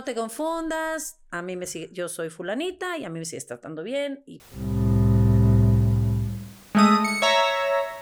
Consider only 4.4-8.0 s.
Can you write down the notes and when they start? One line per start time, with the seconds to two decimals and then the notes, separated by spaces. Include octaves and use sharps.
4.55 C2 A2
6.75 G#3 A3 D#6
7.04 C#7
7.22 C#5 E5 A#5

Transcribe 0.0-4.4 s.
te confundas. A mí me sigue, yo soy fulanita y a mí me sigues tratando bien y